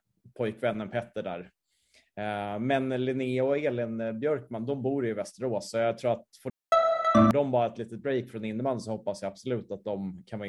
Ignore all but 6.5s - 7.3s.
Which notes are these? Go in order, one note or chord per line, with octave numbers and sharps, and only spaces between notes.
E5
E5
A2 D5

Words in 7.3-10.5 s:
de bara ett litet break från innebandy så hoppas jag absolut att de kan vara